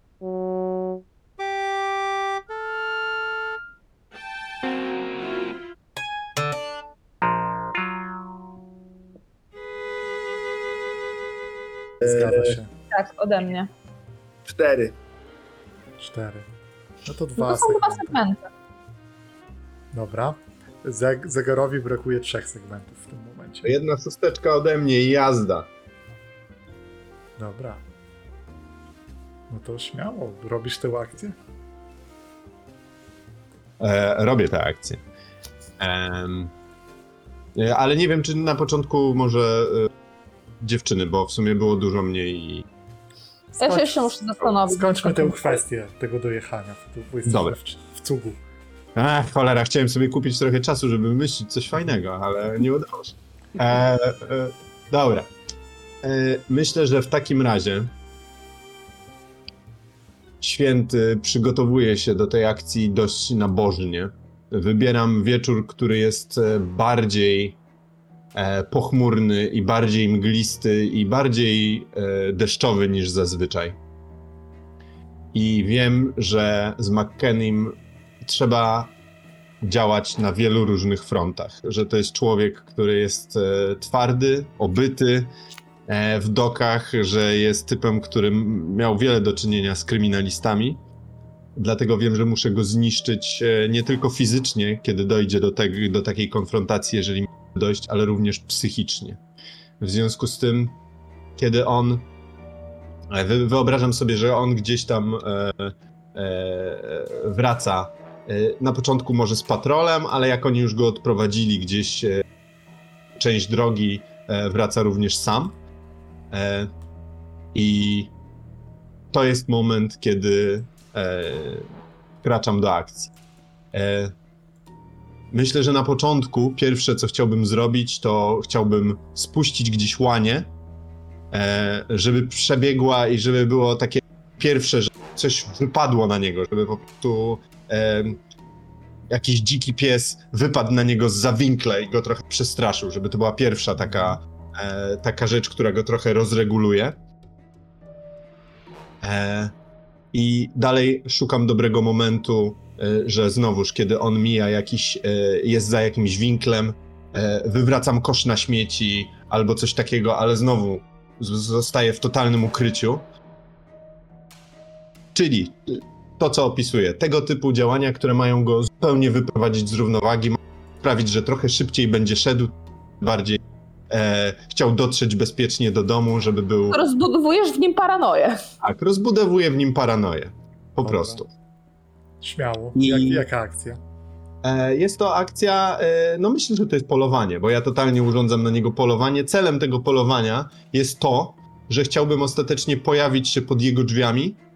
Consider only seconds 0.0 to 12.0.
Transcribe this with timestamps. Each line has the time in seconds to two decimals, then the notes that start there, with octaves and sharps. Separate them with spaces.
0.22 F#3
1.39 G4 D6
2.49 A4 F6
4.14 G5 A5
4.63 F#2 A#3 C4 F#4
5.16 E4 F4
5.97 G#5
6.37 D3
6.52 D4
7.22 A#1 F3 A#5 C6
7.75 F#3 F4
9.56 G#4 B4